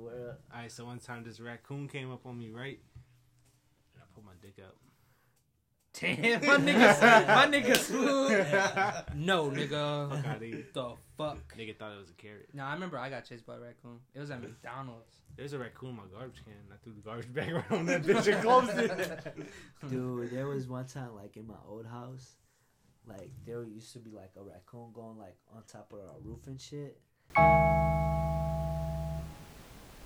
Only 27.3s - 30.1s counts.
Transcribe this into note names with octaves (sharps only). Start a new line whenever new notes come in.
C#2 D#3 E5 G#5 C#6 C#7